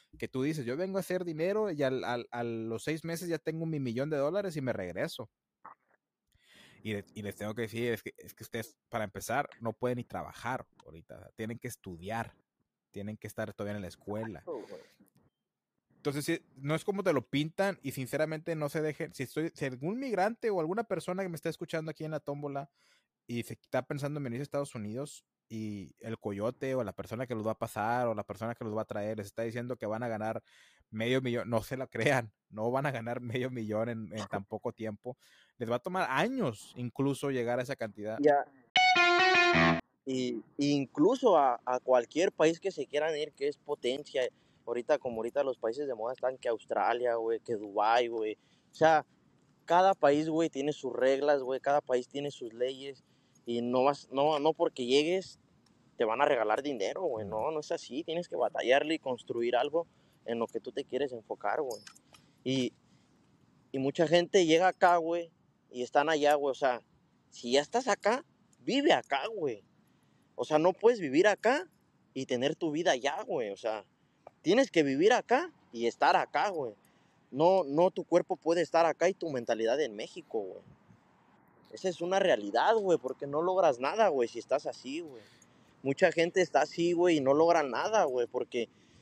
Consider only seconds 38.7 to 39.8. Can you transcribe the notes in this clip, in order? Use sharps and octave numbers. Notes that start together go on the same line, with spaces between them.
F#5
F4
F#4
F4
E2